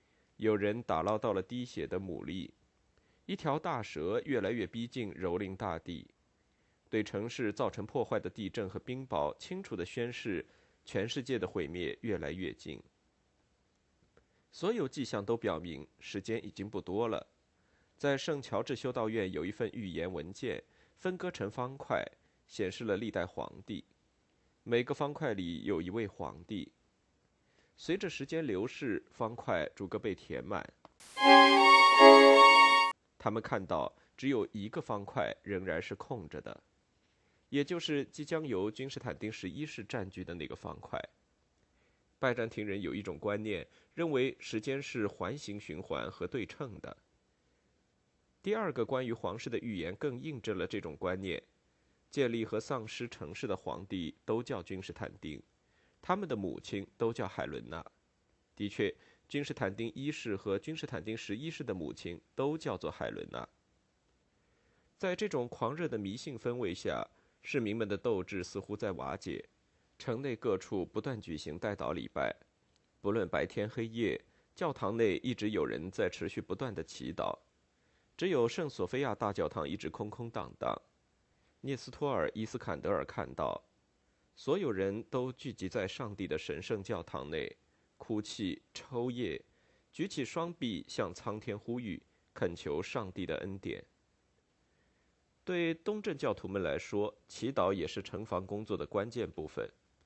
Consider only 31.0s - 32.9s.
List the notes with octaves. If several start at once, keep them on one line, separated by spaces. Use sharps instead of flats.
C#4 G4 G#5 C6
A#5 C#6
C#4 E4 G#4 A#5 C#6
A#5 C#6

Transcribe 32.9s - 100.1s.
他们看到，只有一个方块仍然是空着的，也就是即将由君士坦丁十一世占据的那个方块。拜占庭人有一种观念，认为时间是环形循环和对称的。第二个关于皇室的预言更印证了这种观念：建立和丧失城市的皇帝都叫君士坦丁，他们的母亲都叫海伦娜。的确，君士坦丁一世和君士坦丁十一世的母亲都叫做海伦娜。在这种狂热的迷信氛围下，市民们的斗志似乎在瓦解。城内各处不断举行代祷礼拜，不论白天黑夜，教堂内一直有人在持续不断的祈祷。只有圣索菲亚大教堂一直空空荡荡。涅斯托尔·伊斯坎德尔看到，所有人都聚集在上帝的神圣教堂内，哭泣、抽噎，举起双臂向苍天呼吁，恳求上帝的恩典。对东正教徒们来说，祈祷也是城防工作的关键部分，